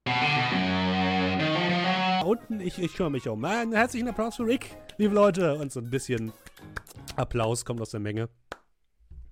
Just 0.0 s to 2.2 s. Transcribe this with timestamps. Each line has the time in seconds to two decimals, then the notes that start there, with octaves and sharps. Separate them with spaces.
0.07 B2
0.21 D3
0.36 B2
0.52 F#2
1.40 D#3
1.55 F3
1.69 F3
1.84 F#3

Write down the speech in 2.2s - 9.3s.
unten, ich, ich kümmere mich um. Einen herzlichen Applaus für Rick, liebe Leute. Und so ein bisschen Applaus kommt aus der Menge.